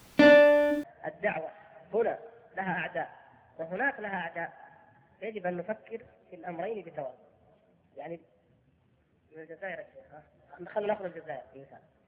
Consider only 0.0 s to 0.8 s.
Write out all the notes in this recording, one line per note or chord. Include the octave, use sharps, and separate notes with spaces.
D4